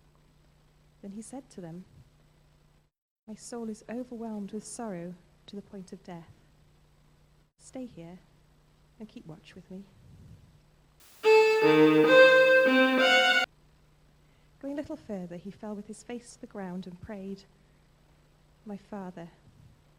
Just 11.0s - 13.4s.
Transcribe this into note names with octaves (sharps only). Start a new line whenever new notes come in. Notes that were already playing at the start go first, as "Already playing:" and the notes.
A4
D#3
C5
C4
F5 F#5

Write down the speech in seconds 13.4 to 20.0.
Going a little further, he fell with his face to the ground and prayed, My Father,